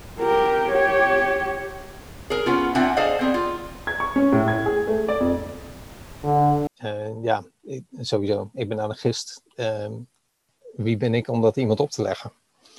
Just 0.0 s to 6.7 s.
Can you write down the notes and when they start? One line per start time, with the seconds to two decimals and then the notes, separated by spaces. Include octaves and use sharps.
0.19 G4 A#4
0.71 G4 C#5
2.30 G#4 A#4
2.46 B3 C#4 F4
2.75 C4 D4 F4 E5 F#5 G#5
2.97 G#4 A4 C5 D5 D#5 F5
3.19 B3 C4 G#4
3.34 F4
3.87 G#6
4.00 C#6
4.16 C#4
4.33 A2
4.48 G#6
4.66 G#4
4.87 A3
5.08 D5
5.20 F2
6.24 D3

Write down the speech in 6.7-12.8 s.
ja, sowieso, ik ben anarchist. Ehm, wie ben ik om dat iemand op te leggen?